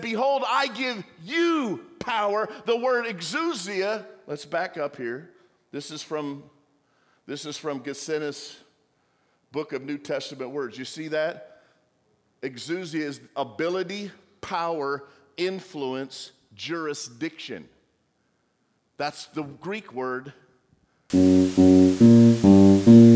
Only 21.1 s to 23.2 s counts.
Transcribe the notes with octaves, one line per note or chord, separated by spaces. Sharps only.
F#2
F#2
A#2
G2
A#2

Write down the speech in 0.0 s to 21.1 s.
Behold, I give you power. The word exousia, let's back up here. This is from this is from Gesenius book of New Testament words. You see that? Exousia is ability, power, influence, jurisdiction. That's the Greek word